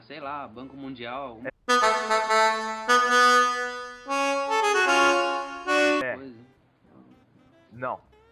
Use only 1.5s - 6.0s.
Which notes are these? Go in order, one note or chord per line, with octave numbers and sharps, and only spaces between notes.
B3
A3
A3
A3
B3
B3
C#4
A4
G#4
F#4
C#4 F4
D4 F#4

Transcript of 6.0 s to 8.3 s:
É. coisa. Não.